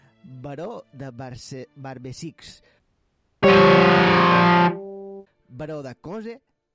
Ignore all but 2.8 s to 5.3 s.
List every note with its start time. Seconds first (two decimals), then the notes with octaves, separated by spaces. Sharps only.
3.44 F3 G3 C#5